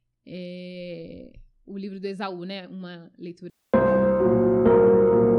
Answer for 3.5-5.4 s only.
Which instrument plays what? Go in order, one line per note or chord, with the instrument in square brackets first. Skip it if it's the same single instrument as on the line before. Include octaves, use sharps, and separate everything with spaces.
[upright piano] C2 [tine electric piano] C5
[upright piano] A#2 F#3
[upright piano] C2 [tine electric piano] A#4
[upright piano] A#2 F#3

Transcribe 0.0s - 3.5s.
é, o livro do Exaú, né? Uma leitura.